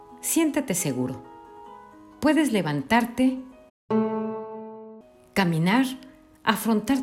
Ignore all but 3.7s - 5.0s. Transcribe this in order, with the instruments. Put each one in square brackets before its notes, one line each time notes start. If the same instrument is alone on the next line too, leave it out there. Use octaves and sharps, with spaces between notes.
[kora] A3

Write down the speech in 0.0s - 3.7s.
siéntete seguro. Puedes levantarte,